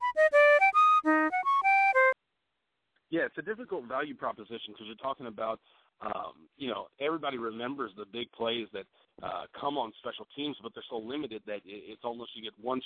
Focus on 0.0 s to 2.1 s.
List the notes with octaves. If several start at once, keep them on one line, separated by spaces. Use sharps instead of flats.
B5
D#5
D5
G5
D#6
D#4
F#5
C#6
G5
C5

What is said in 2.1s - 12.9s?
Yeah, it's a difficult value proposition because you're talking about um, you know, everybody remembers the big plays that uh, come on special teams, but they're so limited that it's almost you get one